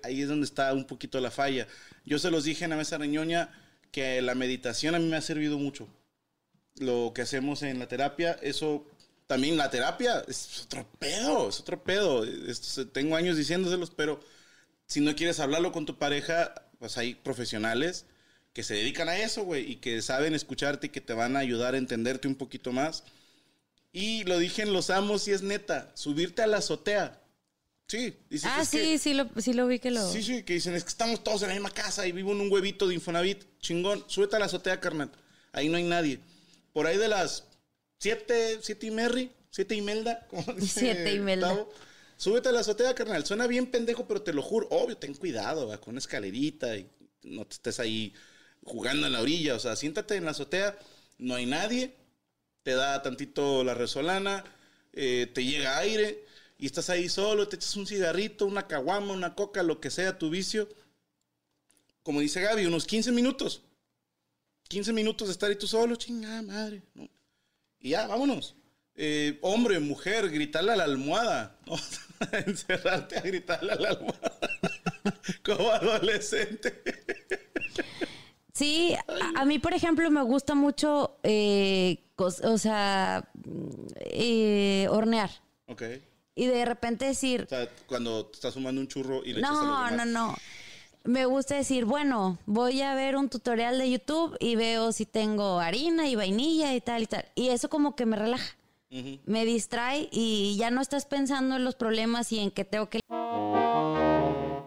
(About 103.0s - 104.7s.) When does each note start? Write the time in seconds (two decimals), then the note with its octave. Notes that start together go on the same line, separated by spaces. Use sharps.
103.11 A#3 E4
103.32 G#2
103.53 A#3 G4
103.73 D#3
103.94 D#2 D#4
104.15 C#3
104.36 D#2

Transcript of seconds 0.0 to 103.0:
Ahí es donde está un poquito la falla. Yo se los dije en la mesa reñoña que la meditación a mí me ha servido mucho. Lo que hacemos en la terapia, eso también la terapia es otro pedo, es otro pedo. Tengo años diciéndoselos, pero si no quieres hablarlo con tu pareja, pues hay profesionales que se dedican a eso, güey, y que saben escucharte y que te van a ayudar a entenderte un poquito más. Y lo dije en Los Amos y es neta, subirte a la azotea. Sí, dices, Ah, sí, que- sí, lo, sí lo vi que lo... Sí, sí, que dicen, es que estamos todos en la misma casa y vivo en un huevito de Infonavit. Chingón, súbete a la azotea, carnal. Ahí no hay nadie. Por ahí de las siete, siete y Merry, siete y Melda. como dice Siete y Melda. Tavo, Súbete a la azotea, carnal. Suena bien pendejo, pero te lo juro. Obvio, ten cuidado, va, con una escalerita y no te estés ahí jugando en la orilla. O sea, siéntate en la azotea, no hay nadie, te da tantito la resolana, eh, te llega aire y estás ahí solo, te echas un cigarrito, una caguama, una coca, lo que sea tu vicio. Como dice Gaby, unos 15 minutos. 15 minutos de estar ahí tú solo, chingada madre. ¿no? Y ya, vámonos. Eh, hombre, mujer, gritarle a la almohada. ¿no? Encerrarte a gritarle a la almohada. Como adolescente. Sí, a, a mí, por ejemplo, me gusta mucho, eh, o sea, eh, hornear. ok. Y de repente decir, O sea, cuando te estás fumando un churro y le echas no, demás. no, no. Me gusta decir, bueno, voy a ver un tutorial de YouTube y veo si tengo harina y vainilla y tal y tal. Y eso como que me relaja. Me distrae y ya no estás pensando en los problemas y en que tengo que